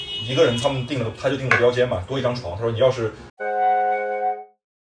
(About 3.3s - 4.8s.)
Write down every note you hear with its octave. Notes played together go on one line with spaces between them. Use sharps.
G#3 C5 F#5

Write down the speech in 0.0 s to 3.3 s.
一个人他们订了，他就订了个标间嘛，多一张床。他说你要是